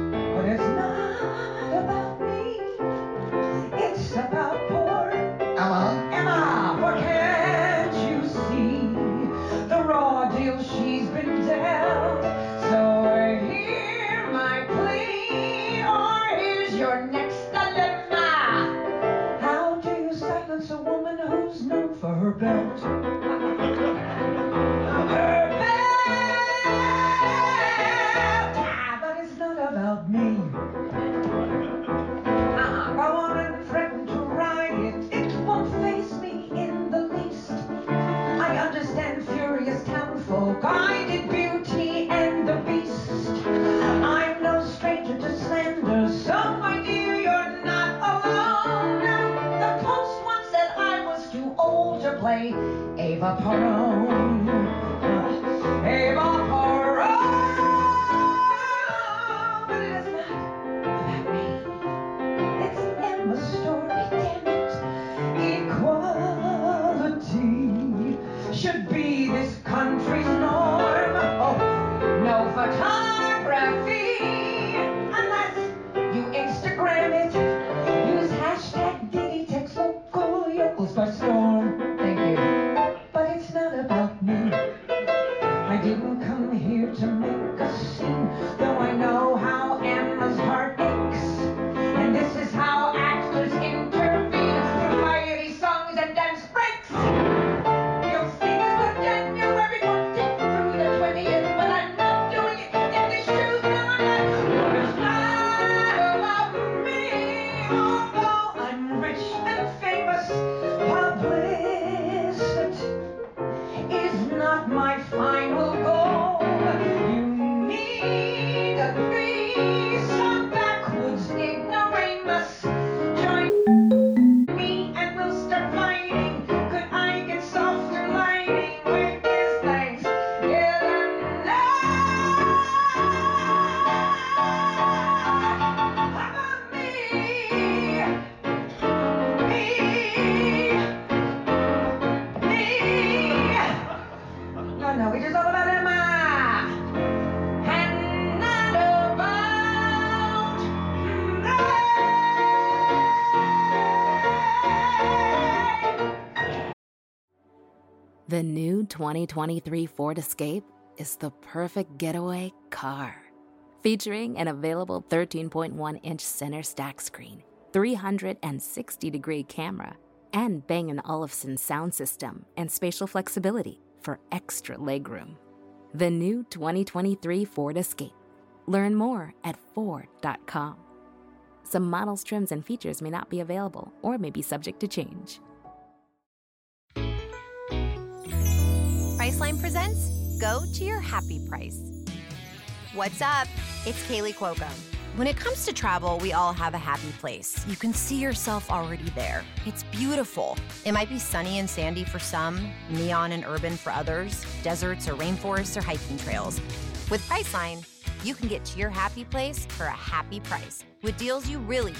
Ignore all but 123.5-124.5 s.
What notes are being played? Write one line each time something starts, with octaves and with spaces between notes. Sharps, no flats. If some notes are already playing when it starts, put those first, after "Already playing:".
Already playing: G#4
A3
C5
B3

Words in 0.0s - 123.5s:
But it's not about me. It's about poor Emma, Emma. For can't you see the raw deal she's been dealt? So hear my plea, or here's your next dilemma. How do you silence a woman who's known for her belt? Ava come here to make a scene, though I know how